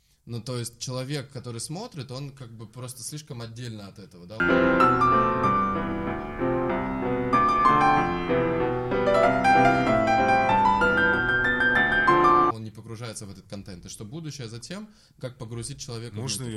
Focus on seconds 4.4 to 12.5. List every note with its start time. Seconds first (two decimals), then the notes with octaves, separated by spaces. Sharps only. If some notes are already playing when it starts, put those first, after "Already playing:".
Already playing: F2 F6 G6
4.48 E3 G3 C4
4.80 B2 E6
5.01 D6
5.12 A3 C4
5.43 G2 D6
5.75 E3 B3
6.07 D2
6.39 C3 F3 C4
6.70 C2
7.02 B2 B3
7.33 D2 D6
7.49 D6
7.65 D3 A3 C6
7.81 G5
7.97 F2
8.28 C3 E3 B3
8.60 B2
8.91 G3 B3
9.06 D5
9.14 E5
9.23 C2 F5
9.44 G5
9.55 C3 E3 B3
9.65 F5
9.86 A2 E5
10.07 G5
10.18 G3 C4
10.28 G5
10.49 G2 A5
10.65 B5
10.81 E3 B3 F6
10.97 G6
11.13 B2 G6
11.29 G6
11.44 B3 A6
11.60 G6
11.75 D2 A6
11.92 G6
12.07 D3 F3 C6
12.24 D6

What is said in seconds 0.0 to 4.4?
ну, то есть человек, который смотрит, он как бы просто слишком отдельно от этого, да,